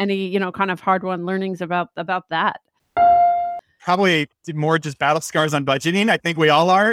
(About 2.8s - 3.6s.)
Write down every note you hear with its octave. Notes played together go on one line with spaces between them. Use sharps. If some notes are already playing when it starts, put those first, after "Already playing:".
F5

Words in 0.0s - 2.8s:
any you know kind of hard won learnings about about that?